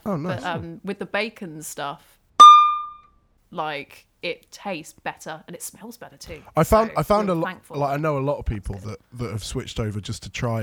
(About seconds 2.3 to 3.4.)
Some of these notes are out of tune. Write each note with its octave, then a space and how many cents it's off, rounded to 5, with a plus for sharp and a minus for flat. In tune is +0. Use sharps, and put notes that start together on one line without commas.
D6 +40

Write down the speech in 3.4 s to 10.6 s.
like it tastes better and it smells better too. I found So I found a lot. Like I know a lot of people that that have switched over just to try